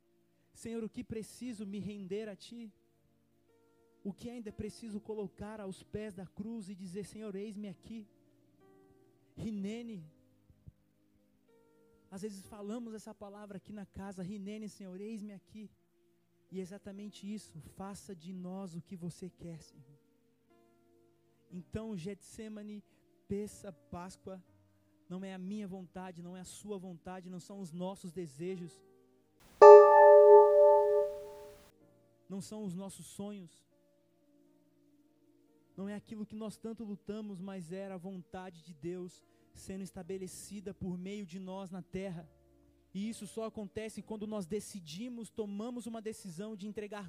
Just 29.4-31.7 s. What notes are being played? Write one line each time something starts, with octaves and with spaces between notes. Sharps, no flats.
G#4 D5 A5